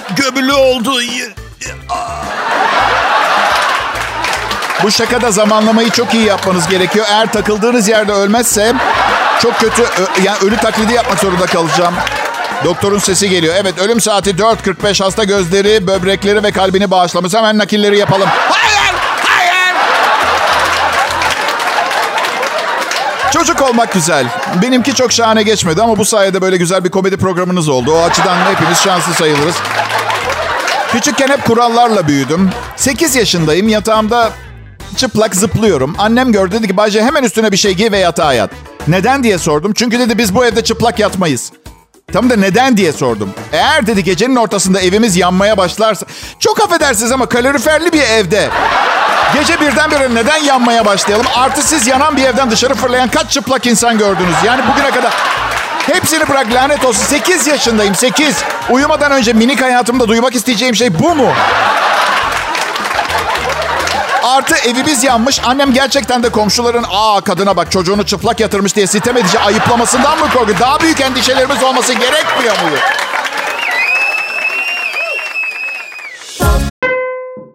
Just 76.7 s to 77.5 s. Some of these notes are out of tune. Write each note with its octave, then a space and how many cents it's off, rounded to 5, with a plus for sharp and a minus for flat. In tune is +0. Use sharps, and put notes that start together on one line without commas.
C5 -40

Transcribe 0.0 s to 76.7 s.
gömülü olduğu yer. Bu şakada zamanlamayı çok iyi yapmanız gerekiyor. Eğer takıldığınız yerde ölmezse çok kötü yani ölü taklidi yapmak zorunda kalacağım. Doktorun sesi geliyor. Evet ölüm saati 4.45 hasta gözleri, böbrekleri ve kalbini bağışlamış. Hemen nakilleri yapalım. Hayır! Hayır! Çocuk olmak güzel. Benimki çok şahane geçmedi ama bu sayede böyle güzel bir komedi programınız oldu. O açıdan hepimiz şanslı sayılırız. Küçükken hep kurallarla büyüdüm. 8 yaşındayım. Yatağımda çıplak zıplıyorum. Annem gördü dedi ki Bayce hemen üstüne bir şey giy ve yatağa yat. Neden diye sordum. Çünkü dedi biz bu evde çıplak yatmayız. Tam da neden diye sordum. Eğer dedi gecenin ortasında evimiz yanmaya başlarsa... Çok affedersiniz ama kaloriferli bir evde. Gece birdenbire neden yanmaya başlayalım? Artı siz yanan bir evden dışarı fırlayan kaç çıplak insan gördünüz? Yani bugüne kadar... Hepsini bırak lanet olsun. 8 yaşındayım 8. Uyumadan önce minik hayatımda duymak isteyeceğim şey bu mu? Artı evimiz yanmış. Annem gerçekten de komşuların aa kadına bak çocuğunu çıplak yatırmış diye sitem edici ayıplamasından mı korkuyor? Daha büyük endişelerimiz olması gerekmiyor mu? Pop